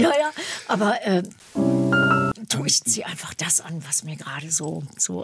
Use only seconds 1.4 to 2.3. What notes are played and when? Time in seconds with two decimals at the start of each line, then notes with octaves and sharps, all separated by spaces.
1.55 C3 G3 C#4 E4
1.92 F6
2.03 F6
2.11 E6